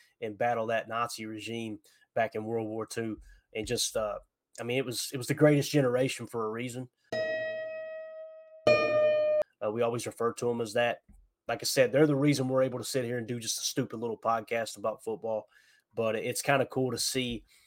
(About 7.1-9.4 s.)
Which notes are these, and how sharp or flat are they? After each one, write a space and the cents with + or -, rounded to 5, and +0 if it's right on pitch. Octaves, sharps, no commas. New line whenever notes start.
D#5 +40
D#5 -40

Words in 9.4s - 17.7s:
Uh, we always refer to them as that. Like i said they're the reason we're able to sit here and do just a stupid little podcast about football. But it's kind of cool to see